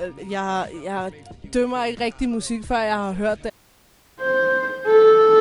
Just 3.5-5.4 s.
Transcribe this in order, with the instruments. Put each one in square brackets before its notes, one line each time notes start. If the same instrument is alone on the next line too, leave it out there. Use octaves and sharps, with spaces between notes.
[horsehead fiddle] C5
A4